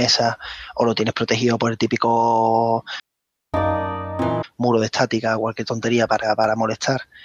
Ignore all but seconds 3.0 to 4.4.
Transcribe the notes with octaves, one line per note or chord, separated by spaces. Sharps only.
F#2 A#3 D#4 D5 A5
A#2 E3 C4